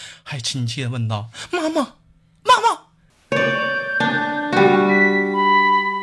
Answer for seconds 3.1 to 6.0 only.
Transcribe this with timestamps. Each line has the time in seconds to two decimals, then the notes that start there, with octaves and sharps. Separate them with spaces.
3.32 C#5 D5 G6
4.00 D4
4.52 G3 F#4
4.89 B6
5.33 B5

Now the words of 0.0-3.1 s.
还亲切问道：“妈妈，妈妈，